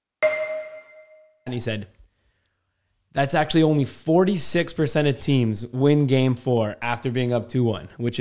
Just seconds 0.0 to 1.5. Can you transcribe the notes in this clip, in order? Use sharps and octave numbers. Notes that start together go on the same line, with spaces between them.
D#5